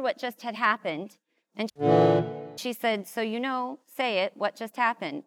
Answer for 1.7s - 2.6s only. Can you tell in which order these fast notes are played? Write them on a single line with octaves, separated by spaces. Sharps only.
D3 A#2 E3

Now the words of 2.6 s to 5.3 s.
she said, So you know, say it. What just happened?